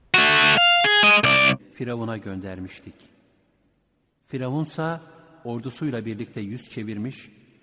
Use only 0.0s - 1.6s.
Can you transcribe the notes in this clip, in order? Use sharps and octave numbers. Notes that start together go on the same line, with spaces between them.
A3 F#4
F5
G#4
G#3 D#5
C2 D5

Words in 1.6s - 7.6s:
Firavun'a göndermiştik. Firavunsa ordusuyla birlikte yüz çevirmiş,